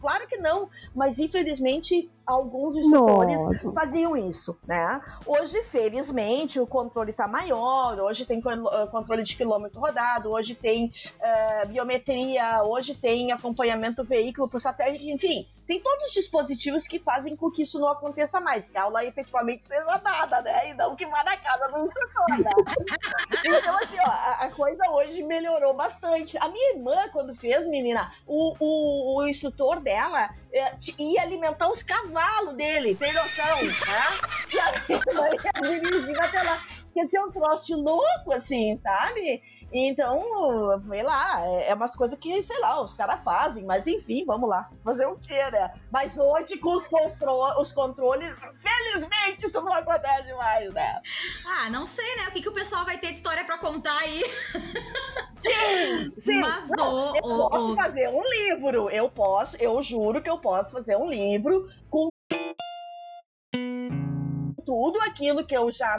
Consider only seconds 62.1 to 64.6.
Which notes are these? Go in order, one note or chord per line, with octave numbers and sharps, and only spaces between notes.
E4 F4 B4 D5 G#5 A5
F5
B3
E2 C#3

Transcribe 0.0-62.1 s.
claro que não, mas infelizmente alguns instrutores Nossa. faziam isso, né? Hoje, felizmente, o controle está maior, hoje tem eh, controle de quilômetro rodado, hoje tem uh, biometria, hoje tem acompanhamento do veículo por satélite, enfim, tem todos os dispositivos que fazem com que isso não aconteça mais, que a aula efetivamente seja dada, né? E não que vá na casa do instrutor, né? então, assim, ó, a coisa hoje melhorou bastante. A minha irmã, quando fez, menina, o, o, o instrutor dela é, ia alimentar os cavalos dele, tem noção, né? E a minha irmã ia dirigindo até lá. Quer dizer, um troço de louco, assim, sabe? Então, sei lá, é, é umas coisas que, sei lá, os caras fazem, mas enfim, vamos lá. Fazer o quê, né? Mas hoje, com os, os controles, felizmente isso não acontece mais, né? Ah, não sei, né? O que, que o pessoal vai ter de história pra contar aí? Sim, sim. Mas não, eu o, posso o... fazer um livro. Eu posso, eu juro que eu posso fazer um livro com